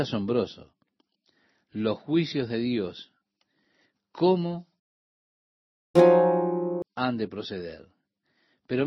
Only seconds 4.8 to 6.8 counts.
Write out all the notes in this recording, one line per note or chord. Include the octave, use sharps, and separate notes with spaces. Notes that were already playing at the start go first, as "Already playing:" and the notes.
F3 F#3 D#4 G#5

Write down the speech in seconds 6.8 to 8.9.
han de proceder? Pero